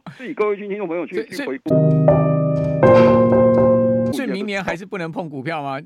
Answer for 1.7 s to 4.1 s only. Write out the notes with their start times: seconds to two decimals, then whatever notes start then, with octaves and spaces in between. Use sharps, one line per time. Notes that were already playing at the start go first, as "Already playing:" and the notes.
Already playing: C3 D#3 F#3 D#5
2.08 D5
2.83 A#2 F#3 C5
3.08 C5
3.32 C5
3.58 C5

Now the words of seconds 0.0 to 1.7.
自己各位听众朋友去去回顾。